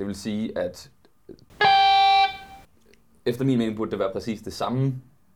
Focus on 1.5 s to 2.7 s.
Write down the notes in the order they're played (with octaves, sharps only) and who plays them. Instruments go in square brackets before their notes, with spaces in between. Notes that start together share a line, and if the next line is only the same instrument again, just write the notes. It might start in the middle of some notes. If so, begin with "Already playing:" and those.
[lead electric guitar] G#4 G5